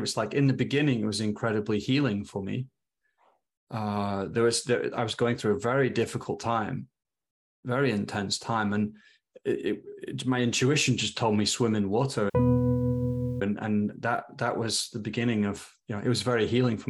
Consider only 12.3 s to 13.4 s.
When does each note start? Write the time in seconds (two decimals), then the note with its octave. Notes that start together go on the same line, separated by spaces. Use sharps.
12.34 E2 B2 B3 B4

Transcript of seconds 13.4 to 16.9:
And, and that, that was the beginning of, you know, it was very healing for